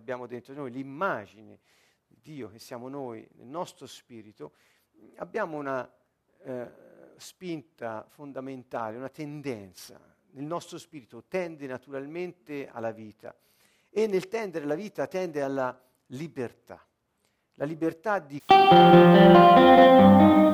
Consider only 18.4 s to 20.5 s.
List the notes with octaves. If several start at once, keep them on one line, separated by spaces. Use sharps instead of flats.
G4
F3
F3
G3
F4
C4
C4
G2
D#4